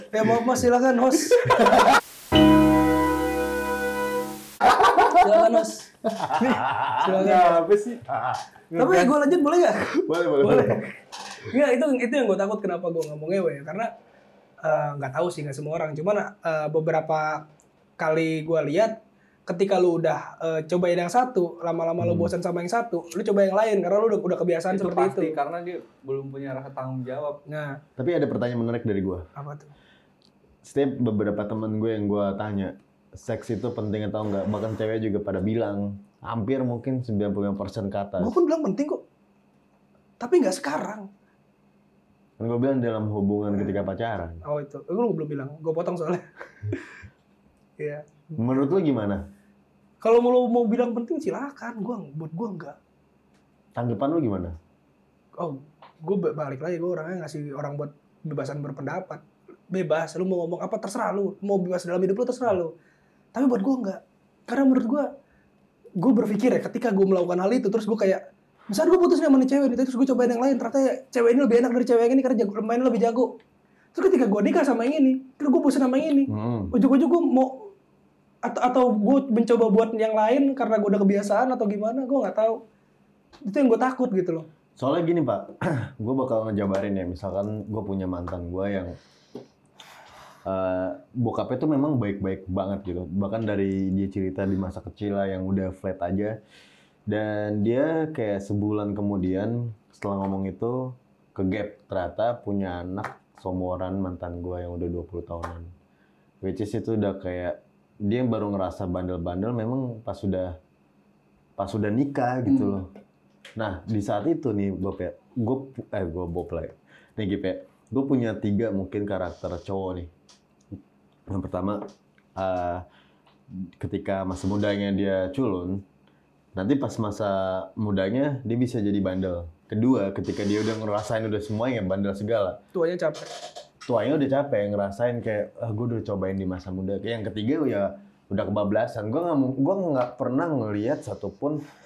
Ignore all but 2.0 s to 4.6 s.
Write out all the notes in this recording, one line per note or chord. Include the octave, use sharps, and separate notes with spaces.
C#2 D#4 B4 F#7